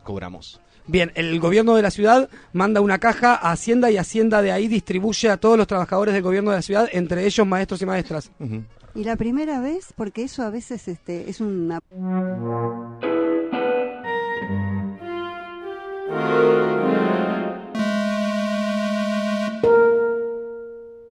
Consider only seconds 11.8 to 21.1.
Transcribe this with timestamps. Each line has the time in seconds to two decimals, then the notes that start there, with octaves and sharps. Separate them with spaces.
11.93 F#3
12.29 A#2
13.03 D4 E4 G#4 B4
13.52 B3 D4 A#4 B4
14.05 A#4
14.46 G2
15.00 F4
15.62 G4
16.08 D#3 A3 C4 F4 F#4 A#4
16.77 F#3 G#3 A3 C4 D#4 F4
17.75 G#3 A3
19.64 A#4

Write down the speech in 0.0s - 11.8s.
cobramos. Bien, el gobierno de la ciudad manda una caja a Hacienda y Hacienda de ahí distribuye a todos los trabajadores del gobierno de la ciudad, entre ellos maestros y maestras. Y la primera vez, porque eso a veces este, es una